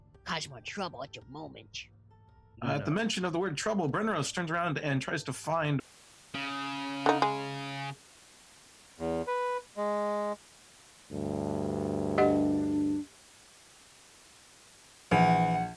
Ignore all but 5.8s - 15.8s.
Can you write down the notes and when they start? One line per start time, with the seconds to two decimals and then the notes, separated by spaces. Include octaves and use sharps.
6.35 C#3
7.06 D3 D#4
7.22 G#3
8.99 E2
9.27 B4
9.77 G#3
11.12 D2 G2
12.18 D4 G4 D#5 F#5
15.12 A#1 E3 F#5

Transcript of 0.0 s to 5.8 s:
cause more trouble at the moment. Uh, at the mention of the word trouble, Brenros turns around and tries to find